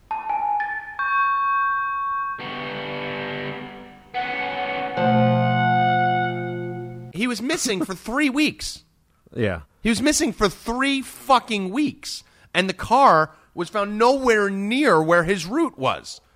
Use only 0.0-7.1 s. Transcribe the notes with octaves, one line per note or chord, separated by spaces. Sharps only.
A5
G#5
A6
C#6 G6
G3 B3
B3 C#4 F#5
B2 F3 A3 F#5